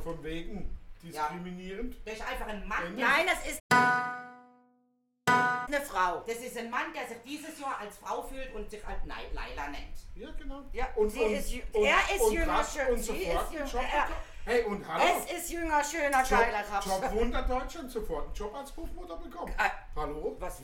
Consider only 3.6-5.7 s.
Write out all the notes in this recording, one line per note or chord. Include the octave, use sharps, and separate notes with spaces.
B3
B3